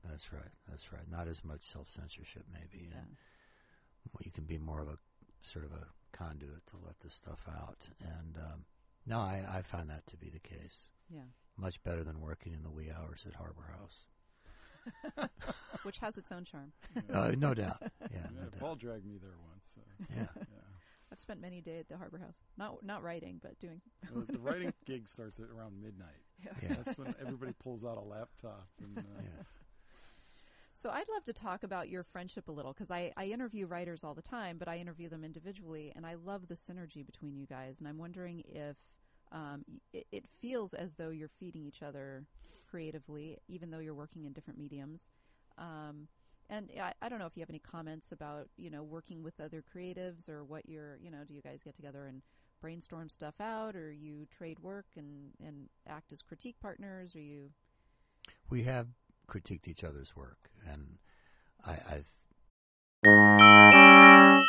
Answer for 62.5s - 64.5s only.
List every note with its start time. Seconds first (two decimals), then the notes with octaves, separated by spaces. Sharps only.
63.05 G#2 A#6
63.39 E6 D7 G7
63.72 G3 C#4 E7
64.03 A#6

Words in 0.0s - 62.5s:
That's right. That's right. Not as much self censorship, maybe. Yeah. And you can be more of a sort of a conduit to let this stuff out. And um, no, I, I find that to be the case. Yeah. Much better than working in the wee hours at Harbor House. Which has its own charm. Yeah. Uh, no doubt. Yeah, yeah no Paul doubt. dragged me there once. So. Yeah. yeah. I've spent many days at the Harbor House. Not not writing, but doing. the, the writing gig starts at around midnight. Yeah. yeah. That's when everybody pulls out a laptop and uh, yeah. So I'd love to talk about your friendship a little because I, I interview writers all the time, but I interview them individually, and I love the synergy between you guys. And I'm wondering if um, it, it, feels as though you're feeding each other creatively, even though you're working in different mediums. Um, and I, I, don't know if you have any comments about you know working with other creatives or what you're you know do you guys get together and brainstorm stuff out or you trade work and and act as critique partners or you we have critiqued each other's work, and I, I've